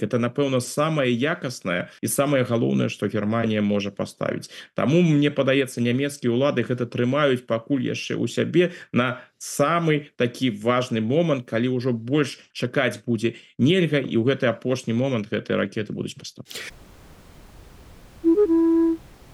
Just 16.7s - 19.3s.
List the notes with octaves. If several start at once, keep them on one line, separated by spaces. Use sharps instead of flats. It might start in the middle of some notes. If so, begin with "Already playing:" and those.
E4
G#4
E4